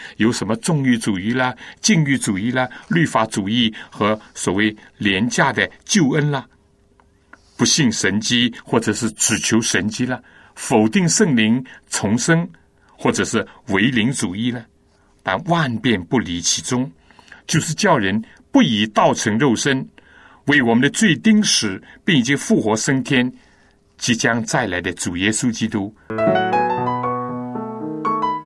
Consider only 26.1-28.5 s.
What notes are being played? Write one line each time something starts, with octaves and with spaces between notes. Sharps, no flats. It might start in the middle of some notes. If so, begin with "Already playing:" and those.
Already playing: A2
E5
F#3
F#5
B3 G#5
A5
B2
B5
B3 C#6
B2
A3
D#3
A3 C#6
B5